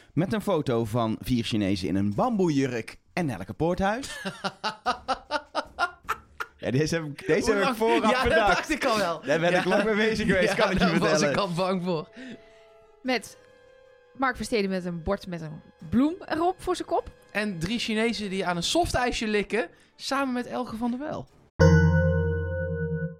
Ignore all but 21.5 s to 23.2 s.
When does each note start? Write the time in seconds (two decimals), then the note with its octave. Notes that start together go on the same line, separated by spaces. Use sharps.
21.59 F2 D#3 E3 A#4 C5 F#6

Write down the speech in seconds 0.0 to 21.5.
Met een foto van vier Chinezen in een bamboejurk en Nelke Poorthuis. ja, deze heb ik, deze heb ik vooraf Ja, dat dacht ik al wel. Daar ben ik lang mee bezig geweest, kan ik je daar was vertellen. ik al bang voor. Met Mark Versteden met een bord met een bloem erop voor zijn kop. En drie Chinezen die aan een softijsje likken, samen met Elge van der Wel.